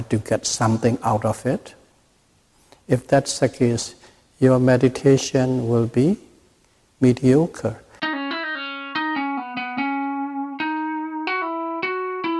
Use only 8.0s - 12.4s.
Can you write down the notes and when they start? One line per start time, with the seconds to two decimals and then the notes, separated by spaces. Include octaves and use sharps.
8.03 D#4
8.13 C#4
8.31 E4
8.43 D#4
8.55 C#4
8.96 D#4
9.16 C#4
9.37 B3
9.57 B3
9.78 C#4
10.60 D#4
11.27 F#4
11.42 E4
11.83 F#4
12.24 E4